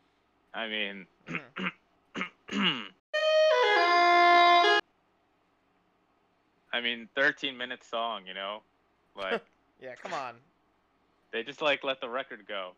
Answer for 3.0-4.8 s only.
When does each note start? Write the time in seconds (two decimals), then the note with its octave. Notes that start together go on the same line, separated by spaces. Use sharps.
3.14 D#5
3.51 B4
3.63 G#4
3.76 F4
4.64 G#4